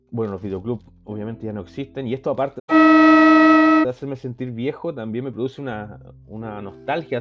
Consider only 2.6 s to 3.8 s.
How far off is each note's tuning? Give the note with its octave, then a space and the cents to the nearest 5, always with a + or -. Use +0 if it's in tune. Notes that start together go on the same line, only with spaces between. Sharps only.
D#4 +5 E5 -35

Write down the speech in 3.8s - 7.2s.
de hacerme sentir viejo, también me produce una, nostalgia